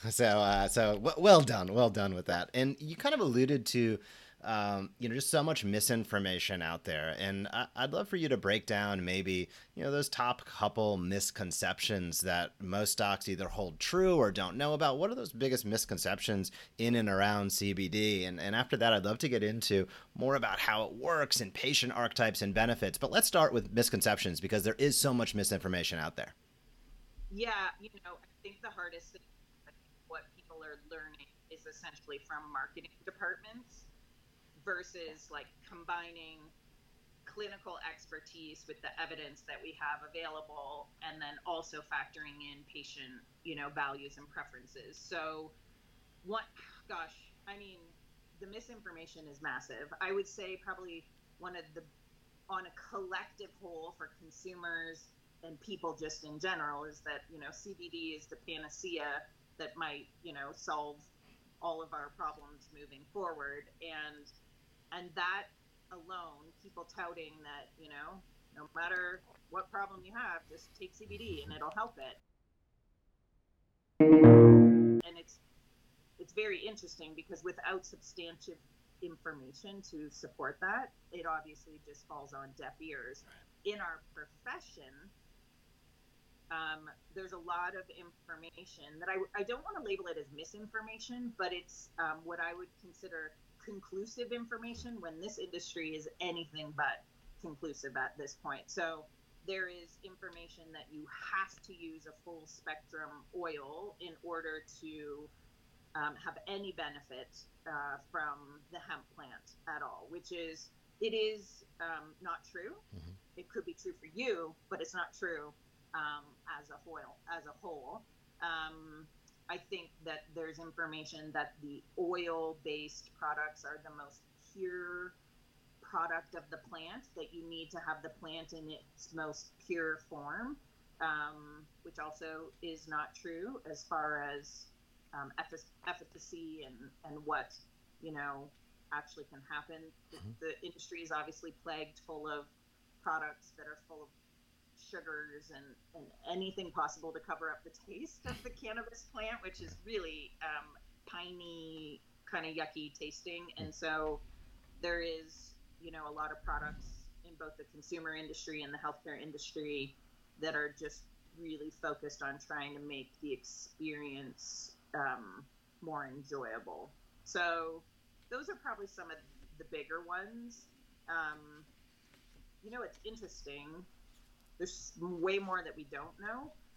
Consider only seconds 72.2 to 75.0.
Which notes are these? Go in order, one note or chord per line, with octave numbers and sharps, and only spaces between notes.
D#3
D#3
A#2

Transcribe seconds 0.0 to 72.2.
So uh, so w- well done, well done with that. And you kind of alluded to um, you know, just so much misinformation out there. And I, would love for you to break down maybe, you know, those top couple misconceptions that most docs either hold true or don't know about. What are those biggest misconceptions in and around CBD? And, and after that, I'd love to get into more about how it works and patient archetypes and benefits. But let's start with misconceptions because there is so much misinformation out there. Yeah, you know, I think the hardest thing, what people are learning is essentially from marketing departments versus like combining clinical expertise with the evidence that we have available and then also factoring in patient you know values and preferences. So what gosh i mean the misinformation is massive. I would say probably one of the on a collective whole for consumers and people just in general is that you know cbd is the panacea that might you know solve all of our problems moving forward. And and that alone people touting that you know no matter what problem you have just take cbd and it'll help it.